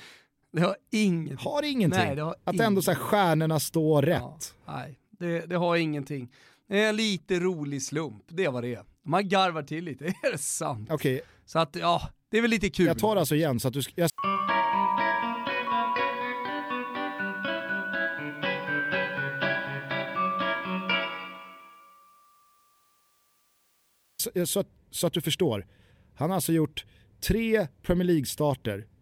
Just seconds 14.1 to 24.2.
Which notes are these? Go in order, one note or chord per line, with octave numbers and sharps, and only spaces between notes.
C#6
G3 D6
C#6
C#4 E4 A#4 A#5
G3 B5
C#4 E4 A#4
A#3
C#4 F#4 B4
C#6
A#3 B5
C#4 F#4 B4
B3
D4 G4
B3 C#6
D4 G4
G3 F#6
C#4 E4
G3 F#6
C#4 E4
D3
F#3 C#4 G4 B4
D3 G6
F#3 C#4 G4 B4
C#3 F#6
G3 C#4 E4 G4
C#3
G3 C#4 E4 G4
F#3 D6
C#4 E4 A#4
F#3
C#4 E4 A#4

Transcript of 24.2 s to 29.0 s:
så, så att du förstår. Han har alltså gjort tre Premier League-starter